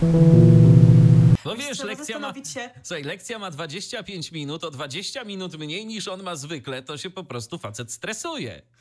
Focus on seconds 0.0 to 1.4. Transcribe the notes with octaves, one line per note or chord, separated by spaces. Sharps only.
E3
E3
D3
A#2
C3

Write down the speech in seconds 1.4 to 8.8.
No wiesz, lekcja ma, się... Słuchaj, lekcja ma 25 minut, o 20 minut mniej niż on ma zwykle, to się po prostu facet stresuje